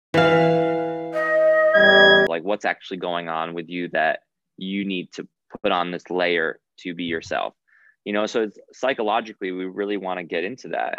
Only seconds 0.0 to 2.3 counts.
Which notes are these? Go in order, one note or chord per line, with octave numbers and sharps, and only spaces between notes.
E3 F5
D#5
A1 E2 G3 G#6